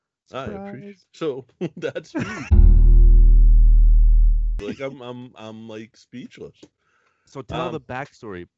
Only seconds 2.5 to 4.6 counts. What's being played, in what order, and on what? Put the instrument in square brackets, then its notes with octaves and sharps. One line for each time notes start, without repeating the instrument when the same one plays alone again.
[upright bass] D#1 F4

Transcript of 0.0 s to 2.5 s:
I appreciate. So that's huge.